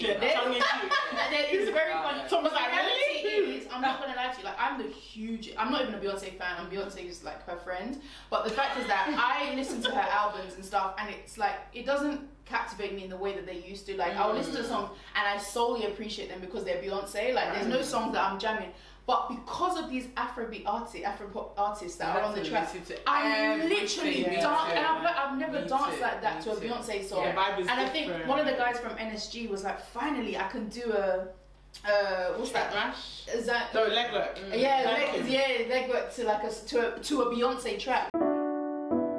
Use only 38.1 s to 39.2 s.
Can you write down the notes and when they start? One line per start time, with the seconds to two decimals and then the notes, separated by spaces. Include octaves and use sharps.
38.14 E4
38.20 D4 F#4
38.91 B3 E4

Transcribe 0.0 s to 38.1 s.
Yeah, They're- tongue in cheek. That is very funny. it. Someone's But like, really? is, I'm not gonna lie to you. Like, I'm the huge. I'm not even a Beyonce fan. I'm Beyonce's like her friend. But the fact is that I listen to her albums and stuff, and it's like it doesn't captivate me in the way that they used to. Like, I'll listen to mm. songs and I solely appreciate them because they're Beyonce. Like, there's no songs that I'm jamming. But because of these Afrobeat artists, Afropop artists that are on the track, I'm literally Me dance, and I've, I've never danced like that to a. Beyonce song. Yeah, and I think one of the guys from NSG was like, finally, I can do a, uh, what's that? Mash. Is that? No, leg work. Yeah, Thank leg, yeah, leg work to like a to a, to a Beyonce track.